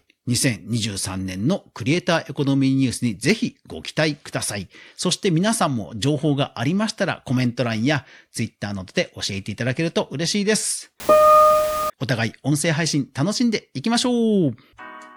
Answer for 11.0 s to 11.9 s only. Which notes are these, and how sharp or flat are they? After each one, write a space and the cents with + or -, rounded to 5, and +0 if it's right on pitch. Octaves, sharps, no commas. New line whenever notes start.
D#5 -25